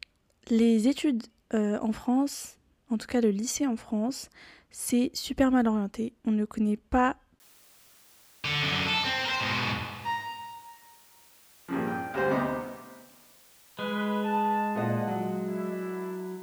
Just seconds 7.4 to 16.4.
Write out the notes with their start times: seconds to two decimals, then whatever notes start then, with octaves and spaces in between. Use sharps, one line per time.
8.45 D3
8.62 F#2 D3
8.87 A4
9.05 C4
9.25 A#4 C5
9.40 G#2 B2
10.04 A#5
11.68 G2 A#2 C#3 F3
11.88 G5
12.14 D2 G3 C5
12.31 C3 B3 D#4 D6
13.79 G#3 B4
14.24 A5
14.75 A#2 D#5 F#5
15.07 F#3
15.48 F#2 D4 E4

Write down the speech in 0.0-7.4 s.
Les études en France, en tout cas le lycée en France, c'est super mal orienté. On ne connaît pas